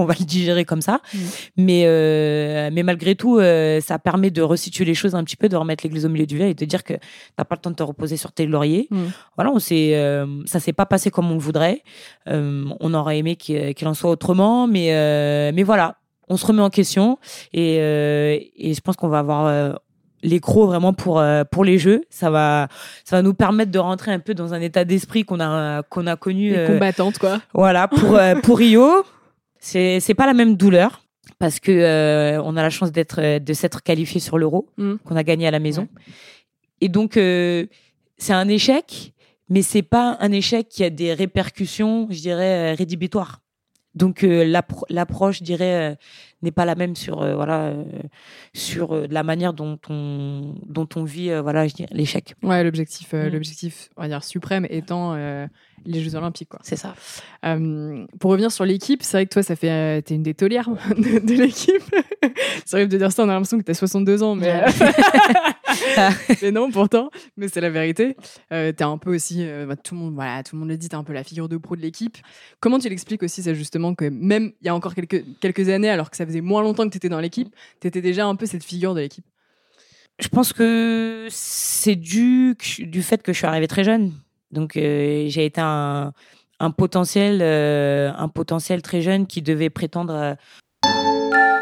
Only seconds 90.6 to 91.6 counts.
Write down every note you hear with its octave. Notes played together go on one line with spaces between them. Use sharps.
A3 C#4 A5
G5 F6 A6